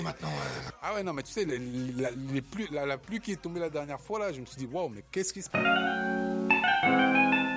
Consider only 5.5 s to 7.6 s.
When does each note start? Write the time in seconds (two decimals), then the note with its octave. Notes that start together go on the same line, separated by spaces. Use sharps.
5.54 F#3 A3 C#4 D#5
5.65 F5
5.76 F#5
5.87 G5
6.51 A5
6.64 F#5
6.68 G5
6.83 E3 G#3 C4 F#5
6.99 G5
7.15 G#5
7.32 A5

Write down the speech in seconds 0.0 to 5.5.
maintenant. euh, Ah ouais, non, mais tu sais, les, la, les pluies, la, la pluie qui est tombée la dernière fois, là, je me suis dit, waouh, mais qu'est-ce qui se